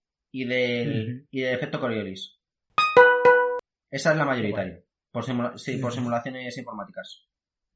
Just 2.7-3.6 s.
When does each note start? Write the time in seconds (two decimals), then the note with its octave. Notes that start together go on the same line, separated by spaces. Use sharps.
2.78 D#6
2.97 B4
3.25 B4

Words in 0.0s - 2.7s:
y del, y del efecto Coriolis.